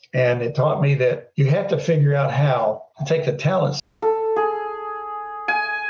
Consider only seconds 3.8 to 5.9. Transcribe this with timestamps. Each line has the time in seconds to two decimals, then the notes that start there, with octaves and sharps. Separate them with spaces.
4.02 A4
4.36 G#4
5.48 G#5